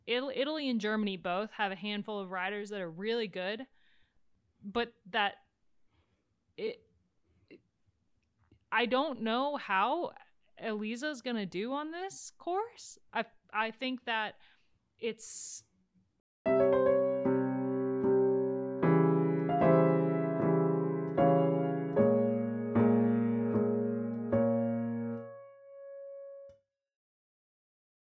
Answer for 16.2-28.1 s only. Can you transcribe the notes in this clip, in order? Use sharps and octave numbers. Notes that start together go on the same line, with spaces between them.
C3 G3 E5
C#5
C5
C#5
C3 G3
C3 G3
C#3 E3 G3
F5
C#3 E3 G3 C5 E5
C#3 E3 G3
C#3 E3 G3 C#5 F5
A#2 G#3 C#5
A#2 G#3
A#2 G#3
A#2 C#5